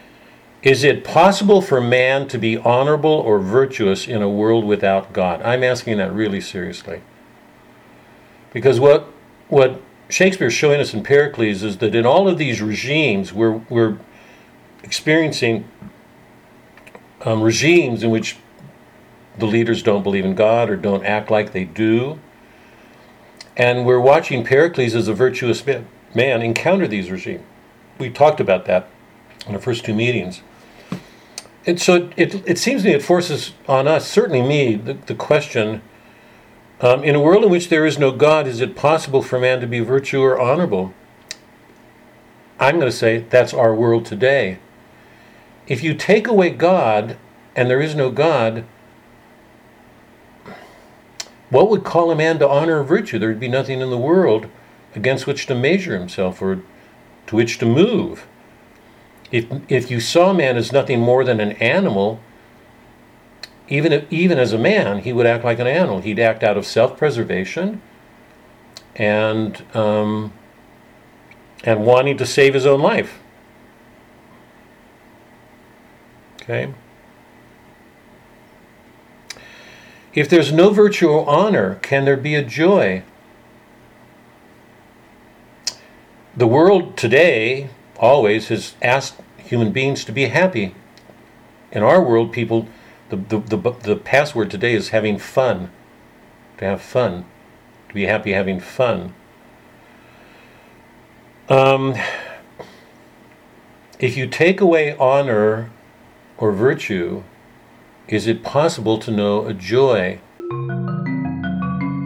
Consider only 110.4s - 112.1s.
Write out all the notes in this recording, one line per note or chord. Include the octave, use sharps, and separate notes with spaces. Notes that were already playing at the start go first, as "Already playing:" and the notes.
Already playing: F4
C3
F#3
D#3
C4
F2
F#3
C#3
C#4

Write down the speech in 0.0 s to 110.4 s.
Is it possible for man to be honorable or virtuous in a world without God? I'm asking that really seriously. Because what what Shakespeare's showing us in Pericles is that in all of these regimes, we're, we're experiencing um, regimes in which the leaders don't believe in God or don't act like they do. And we're watching Pericles as a virtuous man encounter these regimes. We talked about that in the first two meetings. And so it, it seems to me it forces on us, certainly me, the, the question um, in a world in which there is no God, is it possible for man to be virtue or honorable? I'm going to say that's our world today. If you take away God and there is no God, what would call a man to honor or virtue? There would be nothing in the world against which to measure himself or to which to move. If, if you saw man as nothing more than an animal, even if, even as a man, he would act like an animal. He'd act out of self-preservation and um, and wanting to save his own life. Okay. If there's no virtue or honor, can there be a joy? The world today always has asked human beings to be happy. In our world, people the, the, the, the password today is having fun. To have fun. To be happy having fun. Um, if you take away honor or virtue, is it possible to know a joy,